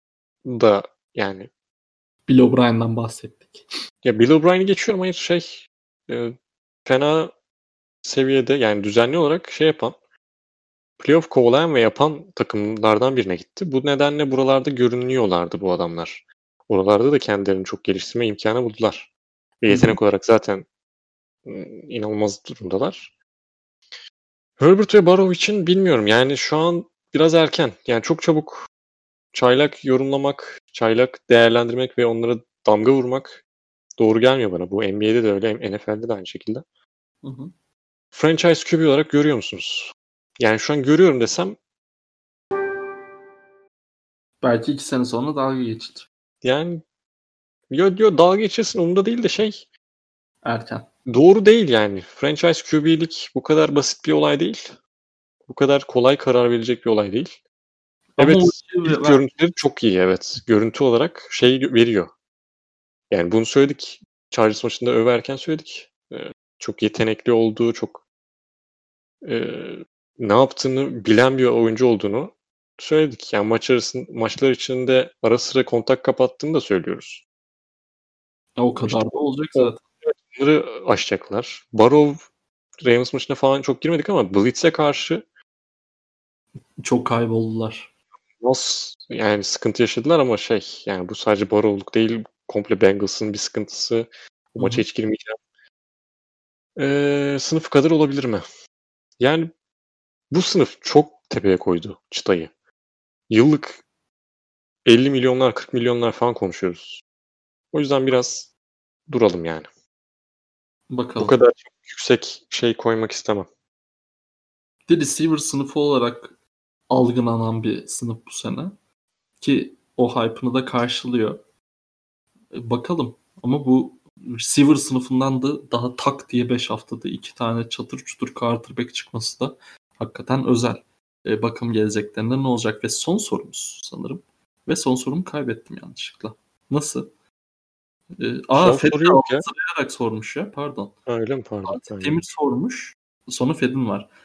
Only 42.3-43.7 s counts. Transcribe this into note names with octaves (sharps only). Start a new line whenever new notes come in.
G4